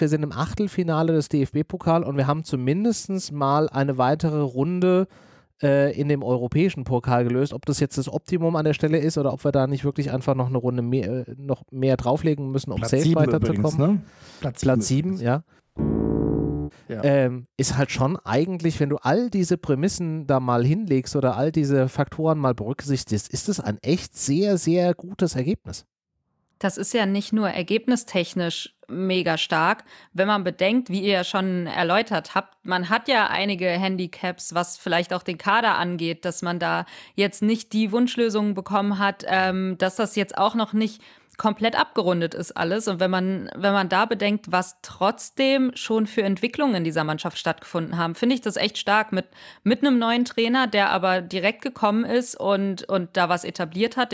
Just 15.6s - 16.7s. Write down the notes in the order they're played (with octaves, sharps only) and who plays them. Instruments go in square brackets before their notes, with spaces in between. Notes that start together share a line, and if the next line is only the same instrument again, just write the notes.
[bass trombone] A1 [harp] D2